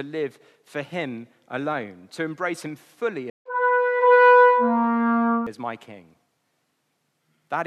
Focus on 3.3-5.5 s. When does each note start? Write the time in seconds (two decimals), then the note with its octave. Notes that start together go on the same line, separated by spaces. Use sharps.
3.49 B4
4.01 B4
4.61 A#3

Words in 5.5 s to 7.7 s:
as my King. That